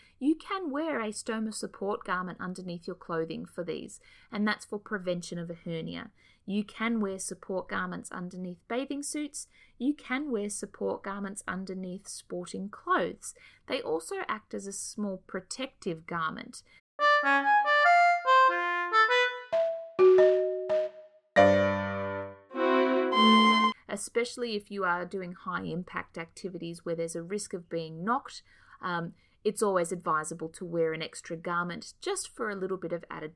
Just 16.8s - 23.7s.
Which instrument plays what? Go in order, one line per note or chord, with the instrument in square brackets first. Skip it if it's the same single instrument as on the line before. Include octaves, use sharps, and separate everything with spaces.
[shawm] D5
C#4
G#5
D5
F5
C5
F4
A4
B4
[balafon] E5
F#4
D#5
D#5
[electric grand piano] G2 D5 A#6 [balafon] G3 C5 F5
[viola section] C4 E4 F#4
[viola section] A3 [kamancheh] C6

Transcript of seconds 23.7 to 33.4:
especially if you are doing high impact activities where there's a risk of being knocked. Um, it's always advisable to wear an extra garment just for a little bit of added